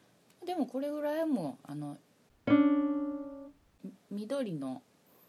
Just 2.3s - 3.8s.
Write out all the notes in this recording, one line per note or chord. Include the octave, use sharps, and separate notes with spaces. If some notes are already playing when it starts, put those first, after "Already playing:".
C#4 D4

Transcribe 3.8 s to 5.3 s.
緑の